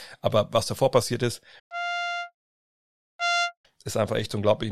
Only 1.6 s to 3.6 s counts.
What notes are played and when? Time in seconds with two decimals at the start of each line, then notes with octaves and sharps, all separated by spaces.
1.73 F5
3.20 F5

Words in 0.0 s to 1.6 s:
Aber was davor passiert ist,